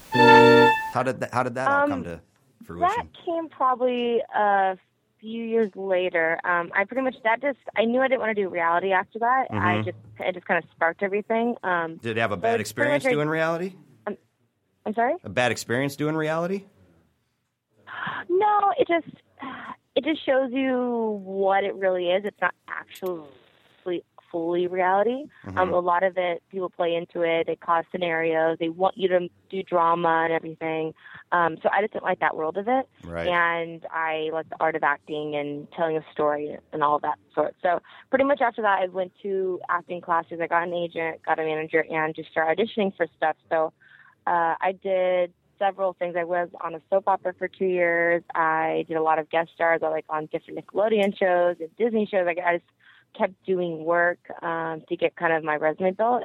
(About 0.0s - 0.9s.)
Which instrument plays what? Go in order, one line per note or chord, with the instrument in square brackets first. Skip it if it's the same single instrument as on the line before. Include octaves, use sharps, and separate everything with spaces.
[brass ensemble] B2 D4 A#4 [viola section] A5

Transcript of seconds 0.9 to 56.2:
How did that, how did that all Um, come to fruition? That came probably a few years later. Um, I pretty much that just I knew I didn't want to do reality after that. I Mhm. just it just kind of sparked everything. Um, Did it have a bad experience doing reality? I'm sorry. A bad experience doing reality? No, it just it just shows you what it really is. It's not actually fully reality. Mm-hmm. Um, a lot of it, people play into it. They cause scenarios. They want you to do drama and everything. Um, so I just didn't like that world of it. Right. And I like the art of acting and telling a story and all that sort. So pretty much after that, I went to acting classes. I got an agent, got a manager, and just started auditioning for stuff. So uh, I did several things. I was on a soap opera for two years. I did a lot of guest stars, I like on different Nickelodeon shows and Disney shows. Like I just kept doing work um, to get kind of my resume built.